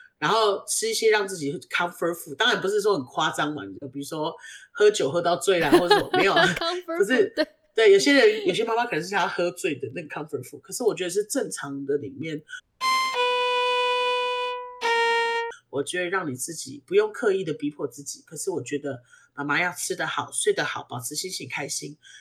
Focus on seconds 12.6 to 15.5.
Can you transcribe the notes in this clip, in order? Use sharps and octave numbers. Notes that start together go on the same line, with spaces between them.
C6
B4
A#4